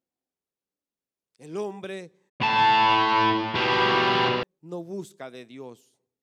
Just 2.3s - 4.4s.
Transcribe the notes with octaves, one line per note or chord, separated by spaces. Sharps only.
A2 A5
B2 G3